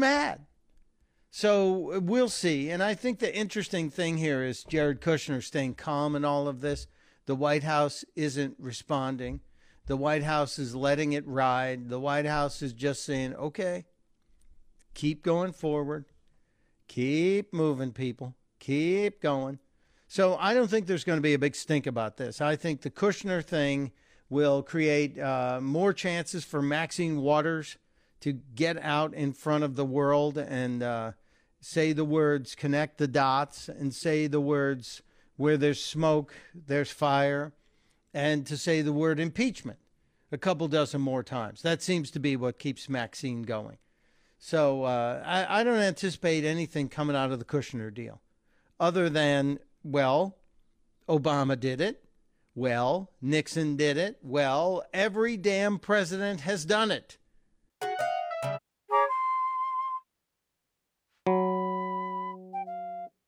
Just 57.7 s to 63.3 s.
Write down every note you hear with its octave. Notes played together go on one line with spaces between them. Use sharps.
F#4 G#4 F#5
D#5 F5
E5
C#3 G3 E5
G#4 C#5 A#5 D6
C6
F#3 B5
G5
F5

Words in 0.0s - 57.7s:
mad. So uh, we'll see. And I think the interesting thing here is Jared Kushner staying calm in all of this. The White House isn't responding. The White House is letting it ride. The White House is just saying, okay, keep going forward, keep moving, people. Keep going. So I don't think there's going to be a big stink about this. I think the Kushner thing will create uh, more chances for Maxine Waters to get out in front of the world and uh, say the words, connect the dots, and say the words, where there's smoke, there's fire, and to say the word impeachment a couple dozen more times. That seems to be what keeps Maxine going. So uh, I, I don't anticipate anything coming out of the Kushner deal other than, well, Obama did it. Well, Nixon did it. Well, every damn president has done it